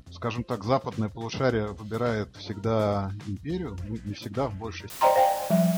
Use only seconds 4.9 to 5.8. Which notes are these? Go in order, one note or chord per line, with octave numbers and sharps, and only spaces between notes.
C5 D5 D#5 G5 A#5 C6
C5 F5 G5 G#5
F3 G3 E5